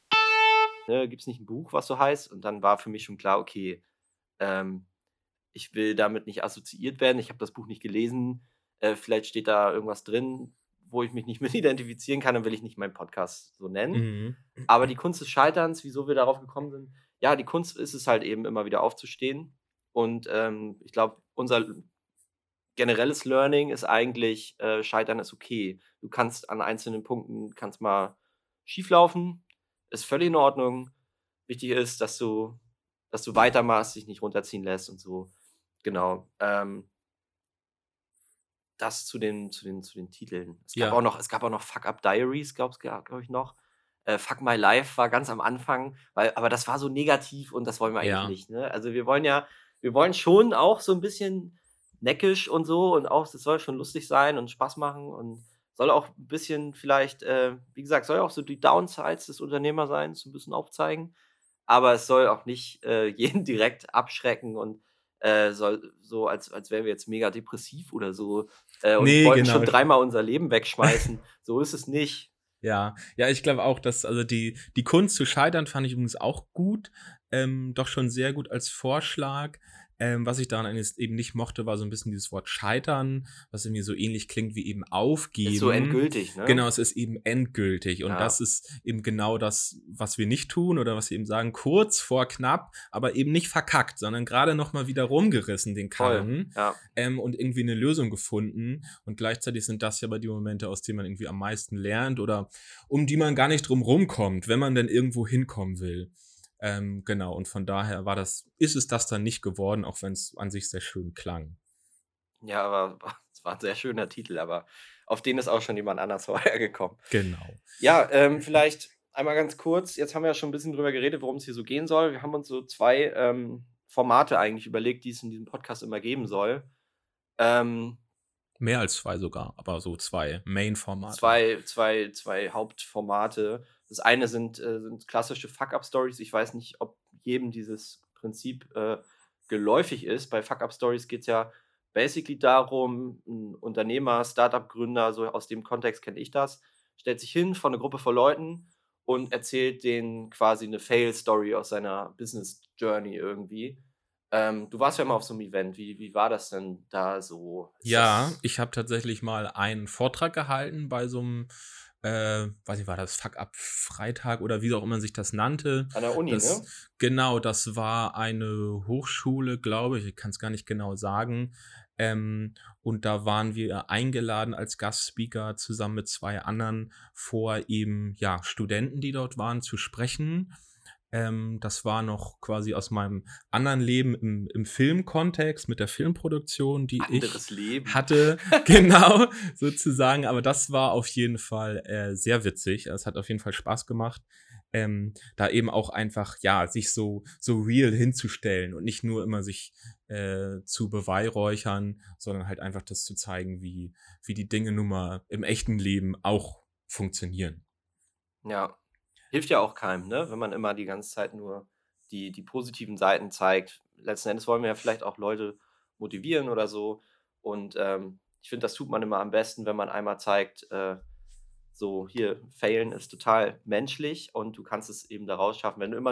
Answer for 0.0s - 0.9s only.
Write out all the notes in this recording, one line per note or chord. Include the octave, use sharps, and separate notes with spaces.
A4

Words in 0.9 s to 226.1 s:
ne, gibt es nicht ein Buch, was so heißt? Und dann war für mich schon klar, okay, ähm, ich will damit nicht assoziiert werden. Ich habe das Buch nicht gelesen. Äh, vielleicht steht da irgendwas drin, wo ich mich nicht mit identifizieren kann, dann will ich nicht meinen Podcast so nennen. Mhm. Aber die Kunst des Scheiterns, wieso wir darauf gekommen sind, ja, die Kunst ist es halt eben immer wieder aufzustehen. Und ähm, ich glaube, unser generelles Learning ist eigentlich, äh, Scheitern ist okay. Du kannst an einzelnen Punkten, kannst mal schieflaufen, ist völlig in Ordnung. Wichtig ist, dass du, dass du weitermachst, dich nicht runterziehen lässt und so. Genau. Ähm, das zu den, zu den, zu den Titeln. Es gab, ja. auch, noch, es gab auch noch Fuck Up Diaries, glaube glaub ich noch. Äh, Fuck My Life war ganz am Anfang, weil, aber das war so negativ und das wollen wir eigentlich ja. nicht. Ne? Also wir wollen ja, wir wollen schon auch so ein bisschen neckisch und so und auch, es soll schon lustig sein und Spaß machen und soll auch ein bisschen vielleicht, äh, wie gesagt, soll auch so die Downsides des Unternehmerseins ein bisschen aufzeigen, aber es soll auch nicht äh, jeden direkt abschrecken und äh, soll, so, als, als wären wir jetzt mega depressiv oder so äh, und nee, wollten genau. schon dreimal unser Leben wegschmeißen. so ist es nicht. Ja, ja, ich glaube auch, dass, also die, die Kunst zu scheitern fand ich übrigens auch gut, ähm, doch schon sehr gut als Vorschlag. Ähm, was ich daran eben nicht mochte, war so ein bisschen dieses Wort scheitern, was irgendwie so ähnlich klingt wie eben aufgeben. Ist so endgültig, ne? Genau, es ist eben endgültig. Und ja. das ist eben genau das, was wir nicht tun oder was wir eben sagen, kurz vor knapp, aber eben nicht verkackt, sondern gerade nochmal wieder rumgerissen, den Karren. Ja. Ähm, und irgendwie eine Lösung gefunden. Und gleichzeitig sind das ja aber die Momente, aus denen man irgendwie am meisten lernt oder um die man gar nicht drum rumkommt, wenn man denn irgendwo hinkommen will. Ähm, genau, und von daher war das, ist es das dann nicht geworden, auch wenn es an sich sehr schön klang. Ja, aber es war ein sehr schöner Titel, aber auf den ist auch schon jemand anders vorher gekommen. Genau. Ja, ähm, vielleicht einmal ganz kurz, jetzt haben wir ja schon ein bisschen drüber geredet, worum es hier so gehen soll. Wir haben uns so zwei ähm, Formate eigentlich überlegt, die es in diesem Podcast immer geben soll. Ähm, Mehr als zwei sogar, aber so zwei Main-Formate. Zwei, zwei, zwei Hauptformate. Das eine sind, äh, sind klassische Fuck-Up-Stories. Ich weiß nicht, ob jedem dieses Prinzip äh, geläufig ist. Bei Fuck-Up-Stories geht es ja basically darum, ein Unternehmer, Startup-Gründer, so aus dem Kontext kenne ich das, stellt sich hin vor eine Gruppe von Leuten und erzählt denen quasi eine Fail-Story aus seiner Business-Journey irgendwie. Ähm, du warst ja immer auf so einem Event. Wie, wie war das denn da so? Ist ja, ich habe tatsächlich mal einen Vortrag gehalten bei so einem äh, weiß ich, war das Fuck Up Freitag oder wie auch immer sich das nannte. An der Uni, das, ne? Genau, das war eine Hochschule, glaube ich, ich kann es gar nicht genau sagen. Ähm, und da waren wir eingeladen als Gastspeaker zusammen mit zwei anderen vor eben, ja, Studenten, die dort waren, zu sprechen. Ähm, das war noch quasi aus meinem anderen Leben im, im Filmkontext mit der Filmproduktion, die Anderes ich Leben. hatte. genau, sozusagen. Aber das war auf jeden Fall äh, sehr witzig. Es hat auf jeden Fall Spaß gemacht. Ähm, da eben auch einfach, ja, sich so, so real hinzustellen und nicht nur immer sich äh, zu beweihräuchern, sondern halt einfach das zu zeigen, wie, wie die Dinge nun mal im echten Leben auch funktionieren. Ja, Hilft ja auch keinem, ne? wenn man immer die ganze Zeit nur die, die positiven Seiten zeigt. Letzten Endes wollen wir ja vielleicht auch Leute motivieren oder so. Und ähm, ich finde, das tut man immer am besten, wenn man einmal zeigt, äh, so hier, failen ist total menschlich und du kannst es eben daraus schaffen, wenn immer